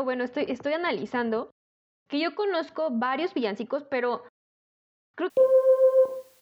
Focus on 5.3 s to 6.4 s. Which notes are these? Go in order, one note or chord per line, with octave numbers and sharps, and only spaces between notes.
C5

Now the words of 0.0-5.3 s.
bueno, estoy, estoy analizando que yo conozco varios villancicos, pero creo